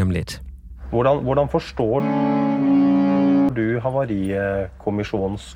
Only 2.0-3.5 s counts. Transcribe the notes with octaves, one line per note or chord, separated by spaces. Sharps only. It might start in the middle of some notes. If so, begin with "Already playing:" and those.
Already playing: D3 A3 C#4
C#3 G3 C#4